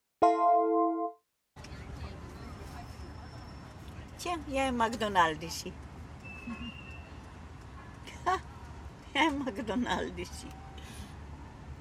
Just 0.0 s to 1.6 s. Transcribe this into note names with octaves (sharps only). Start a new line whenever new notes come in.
E4 A4 F5 C6